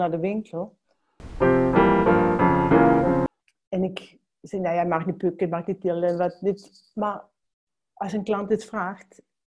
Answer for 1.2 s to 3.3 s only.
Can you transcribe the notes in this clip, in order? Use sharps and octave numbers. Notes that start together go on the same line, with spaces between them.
C3 F3 C4 G4
F2 E3 G3 A#3
G2 F3 A#3
F2 C#3 F3
C#2 C#3 E3 A#3 F4
C#3 F3 C4